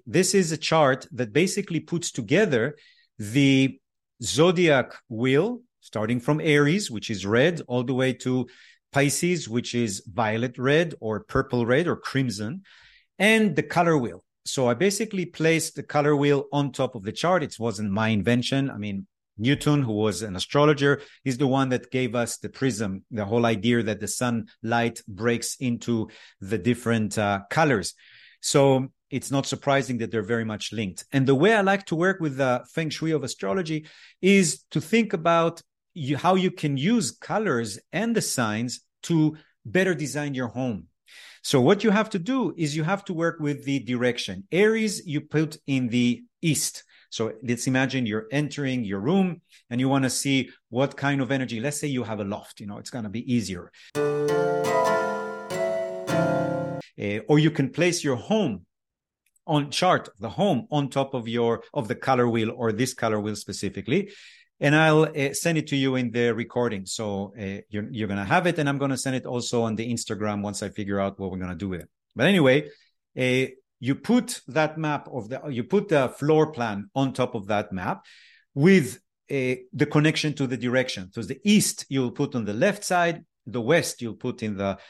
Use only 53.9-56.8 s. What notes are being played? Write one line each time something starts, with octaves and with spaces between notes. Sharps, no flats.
D3 G4
F3
A#3 B3 G#4 C5 D#5 E5
G#3 F4 A4
F#3 F#4 E5
G#2 C#3 E3 F3 G#3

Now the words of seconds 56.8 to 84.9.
Uh, or you can place your home on chart the home on top of your of the color wheel or this color wheel specifically and I'll uh, send it to you in the recording. So uh, you're, you're going to have it, and I'm going to send it also on the Instagram once I figure out what we're going to do with it. But anyway, uh, you put that map of the you put the floor plan on top of that map with the connection to the direction. So the east you'll put on the left side, the west you'll put in the